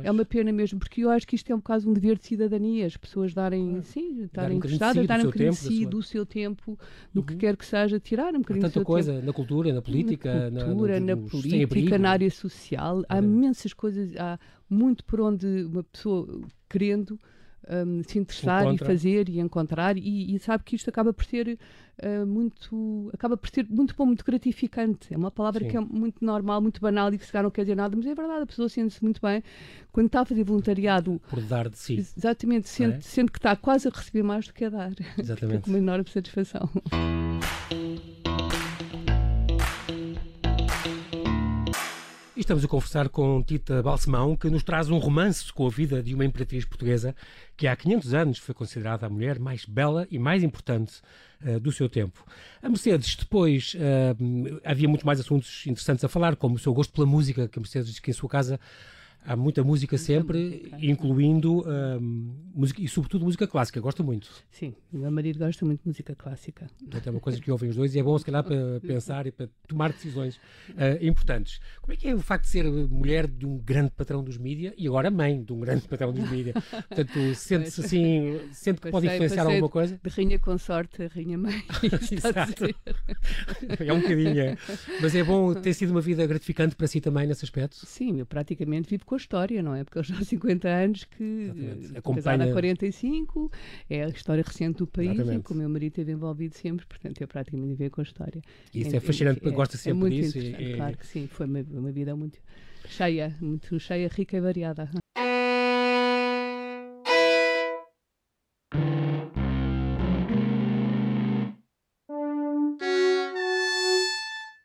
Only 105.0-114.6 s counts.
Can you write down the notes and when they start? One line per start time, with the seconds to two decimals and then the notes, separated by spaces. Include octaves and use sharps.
105.16 B3
107.05 E4 B4
108.74 D3 E3
109.36 C2
109.99 C2 F3 F#3
110.29 C3 G#3 A#3
112.09 D4
112.81 C#4 F#4
113.36 A5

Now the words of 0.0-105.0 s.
É uma pena mesmo, porque eu acho que isto é um bocado um dever de cidadania, as pessoas darem, sim, estarem interessadas, do darem um bocadinho de si, do seu tempo, do que Uhum. quer que seja, tirar um bocadinho do tanta seu coisa tempo. na cultura, na política, na na, cultura, no- na nos política, na área social. Há Exatamente. imensas coisas, há muito por onde uma pessoa querendo hum, se interessar e fazer e encontrar e, e sabe que isto acaba por ser ah, muito acaba por ser muito bom, muito gratificante é uma palavra Sim. que é muito normal, muito banal e que se calhar não quer dizer nada, mas é verdade, a pessoa sente-se muito bem quando está a fazer voluntariado Por dar de si, exatamente, sente, é? sente que está quase a receber mais do que a dar exatamente. com uma enorme satisfação E estamos a conversar com Tita Balsemão, que nos traz um romance com a vida de uma imperatriz portuguesa que há 500 anos foi considerada a mulher mais bela e mais importante eh, do seu tempo. A Mercedes, depois, eh, havia muito mais assuntos interessantes a falar, como o seu gosto pela música, que a Mercedes diz que em sua casa Há muita música sempre, música. incluindo uh, música, e sobretudo música clássica, gosta muito. Sim, o meu marido gosta muito de música clássica. Então é uma coisa que ouvem os dois e é bom se calhar para pensar e para tomar decisões uh, importantes. Como é que é o facto de ser mulher de um grande patrão dos mídias e agora mãe de um grande patrão dos mídias? Portanto, sente-se assim, sente que pode influenciar alguma coisa? De rainha consorte a rainha mãe. Exato. é um bocadinho, é. Mas é bom ter sido uma vida gratificante para si também nesse aspecto? Sim, eu praticamente vivo com a história, não é? Porque eu já há 50 anos que Acompanha... há 45, é a história recente do país Exatamente. e que o meu marido esteve envolvido sempre, portanto eu praticamente vivo com a história. Isso é, é fascinante, é, gosta sempre é muito disso. É... Claro que sim, foi uma, uma vida muito cheia, muito cheia, rica e variada.